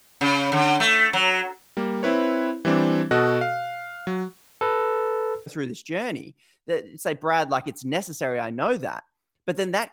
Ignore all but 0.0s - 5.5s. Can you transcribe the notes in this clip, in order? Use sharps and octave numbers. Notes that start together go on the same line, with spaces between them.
C#3
D3
A3
F#3
G3 A#3
C4 E4 B4 C#5
E3 G3 C4 D4
B2 F#4 A4 D#5 F#6
F5
F#3
A4 B4